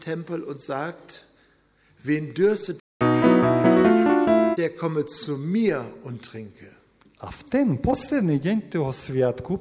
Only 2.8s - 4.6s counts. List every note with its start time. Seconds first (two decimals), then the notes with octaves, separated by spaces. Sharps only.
3.01 B2 D#4
3.22 F#3 B3 E4
3.42 B2 E4
3.64 F#3 B3 E4
3.76 F#4
3.84 A3 F4
4.06 D4 F#4
4.27 A3 E4